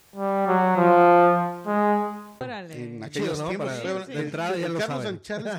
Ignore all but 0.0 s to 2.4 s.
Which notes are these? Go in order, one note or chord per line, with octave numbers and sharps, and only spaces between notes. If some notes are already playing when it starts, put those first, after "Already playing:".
G3
F#3
F3
G#3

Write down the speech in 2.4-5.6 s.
Órale. En aquellos chido, ¿no? tiempos. Para- fue- sí, de entrada ya lo Carlos saben.